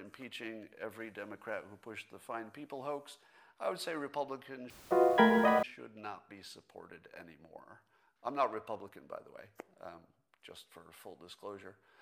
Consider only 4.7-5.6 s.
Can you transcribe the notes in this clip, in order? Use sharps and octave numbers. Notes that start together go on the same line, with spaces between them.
F4 F#4 B4 D#5
A3 A#4 G5 B5 G#6
D5 D#5 F#5 B5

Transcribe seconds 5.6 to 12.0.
should not be supported anymore. I'm not Republican, by the way, um, just for full disclosure.